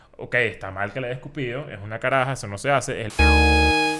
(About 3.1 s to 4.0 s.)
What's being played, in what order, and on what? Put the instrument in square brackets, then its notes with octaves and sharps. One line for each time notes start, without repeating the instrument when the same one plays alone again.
[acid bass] D2 [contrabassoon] D#3 [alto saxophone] G#5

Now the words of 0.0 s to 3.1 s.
ok, está mal que la haya escupido, es una caraja, eso no se hace, es